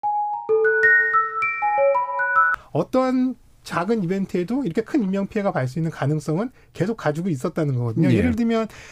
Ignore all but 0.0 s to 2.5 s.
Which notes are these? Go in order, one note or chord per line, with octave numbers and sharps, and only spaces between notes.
G#5
A#5
A4
F#6
A#6
E6
D7
G#5
C#5
B5
F#6
E6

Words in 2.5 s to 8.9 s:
어떠한 작은 이벤트에도 이렇게 큰 인명 피해가 발 수 있는 가능성은 계속 가지고 있었다는 거거든요. 네. 예를 들면